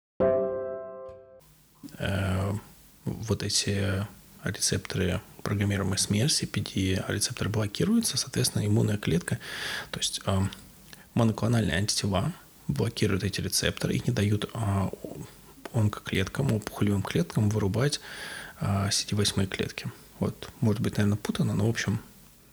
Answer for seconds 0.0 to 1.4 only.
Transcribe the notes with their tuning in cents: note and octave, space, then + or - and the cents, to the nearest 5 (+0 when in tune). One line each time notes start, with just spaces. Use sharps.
G4 +0 C5 +0 E5 +0